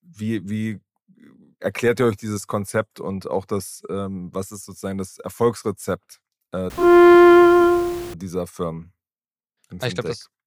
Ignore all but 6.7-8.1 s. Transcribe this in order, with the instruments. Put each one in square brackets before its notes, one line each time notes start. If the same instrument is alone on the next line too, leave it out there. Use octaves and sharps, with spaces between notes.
[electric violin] F4